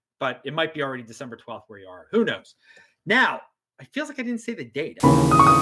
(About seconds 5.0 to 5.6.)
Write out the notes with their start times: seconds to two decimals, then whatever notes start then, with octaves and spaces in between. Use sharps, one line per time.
5.03 D#2 C#3 E3 B5
5.31 D#6
5.39 C#6
5.47 D#6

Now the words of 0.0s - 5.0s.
but it might be already December 12th where you are. Who knows? Now, it feels like I didn't say the date.